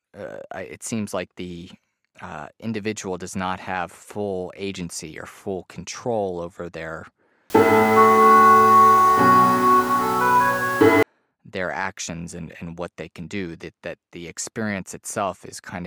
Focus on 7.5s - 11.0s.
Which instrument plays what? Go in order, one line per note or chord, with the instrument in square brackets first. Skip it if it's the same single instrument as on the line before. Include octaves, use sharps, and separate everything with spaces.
[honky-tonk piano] A2 A3 C#4 A4 [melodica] E5
[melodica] F#4
[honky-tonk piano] B2 F#3 C#4
[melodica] F#4
A4
B4
C#5
C#5
[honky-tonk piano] A2 A3 C#4 E4 [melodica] E5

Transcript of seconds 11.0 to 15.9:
their actions and, and what they can do, that, that the experience itself is kind